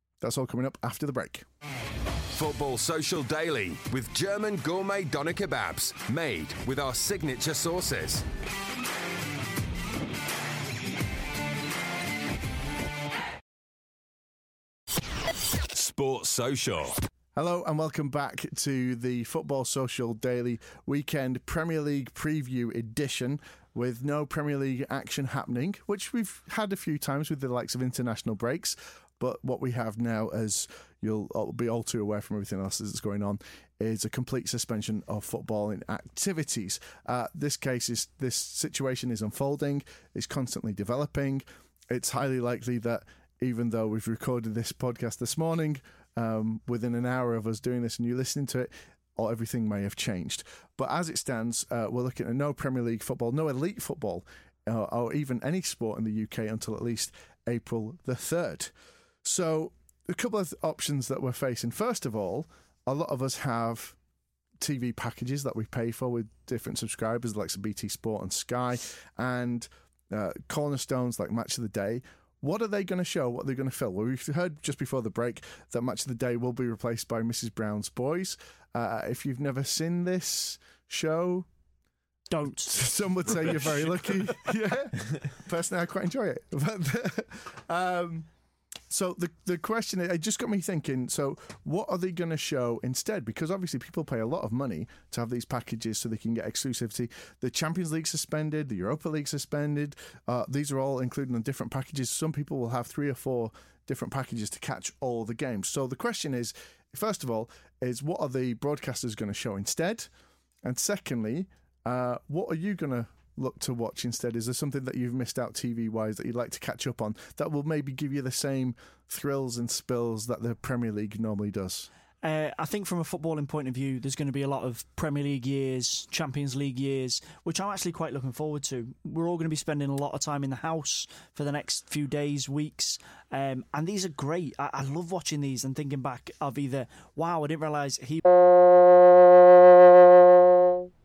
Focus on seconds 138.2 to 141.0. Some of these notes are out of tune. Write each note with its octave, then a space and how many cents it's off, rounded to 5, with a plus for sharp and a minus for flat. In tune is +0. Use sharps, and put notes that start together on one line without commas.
F3 +45